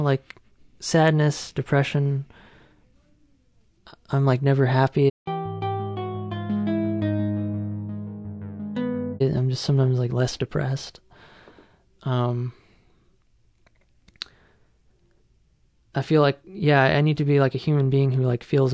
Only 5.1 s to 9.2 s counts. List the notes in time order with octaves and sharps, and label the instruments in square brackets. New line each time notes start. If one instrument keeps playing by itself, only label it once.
[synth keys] E3 [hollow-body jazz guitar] G4
[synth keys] G#2
[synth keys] G#2 [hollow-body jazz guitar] G4
[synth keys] G#3
[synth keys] E3 [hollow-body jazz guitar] F#4
[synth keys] G#2
[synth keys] G#2 [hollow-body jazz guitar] F4
[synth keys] G#3
[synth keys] E3 [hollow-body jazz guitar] E4
[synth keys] G#2
[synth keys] G#2 [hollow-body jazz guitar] D#4
[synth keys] G#3
E3
G#2
G#2
G#3
D#3
G2
G2
G#3
[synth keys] D#3 [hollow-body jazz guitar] B3
[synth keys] G2